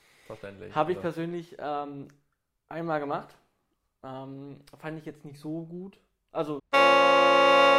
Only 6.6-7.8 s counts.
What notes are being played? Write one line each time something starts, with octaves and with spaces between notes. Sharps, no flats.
A#2 F3 C#4